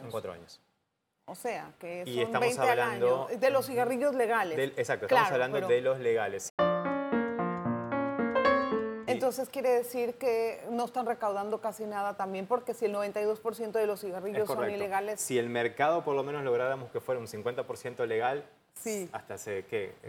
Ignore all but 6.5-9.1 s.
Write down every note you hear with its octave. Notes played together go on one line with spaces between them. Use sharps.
F3 D5
C#4
A#3
F3
A#2
C#4
A#3
C5
C4 C#5
A3